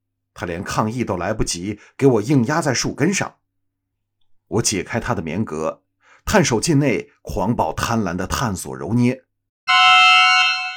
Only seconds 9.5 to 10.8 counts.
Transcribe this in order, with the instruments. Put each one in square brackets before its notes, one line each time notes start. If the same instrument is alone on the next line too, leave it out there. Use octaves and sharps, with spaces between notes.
[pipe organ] F#5 C6 E6 F6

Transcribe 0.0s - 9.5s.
他连抗议都来不及，给我硬压在树根上。我解开他的棉革，探手进内，狂暴贪婪的探索揉捏。